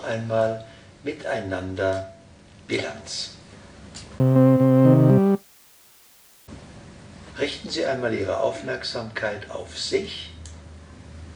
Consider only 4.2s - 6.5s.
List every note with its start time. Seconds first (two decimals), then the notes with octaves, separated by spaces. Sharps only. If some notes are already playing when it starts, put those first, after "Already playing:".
Already playing: C3
4.36 C4
4.60 C3
4.85 D#3
5.10 G3